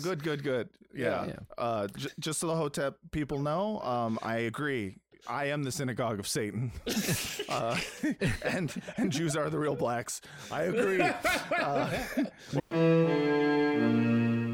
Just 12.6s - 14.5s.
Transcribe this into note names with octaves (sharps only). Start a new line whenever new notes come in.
E3
D3
A#2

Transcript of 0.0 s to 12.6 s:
good, good, good. Yeah. Yeah. Uh, j- just so the Hotep people know, um, I agree. I am the synagogue of Satan, uh, and and Jews are the real blacks. I agree. Uh, the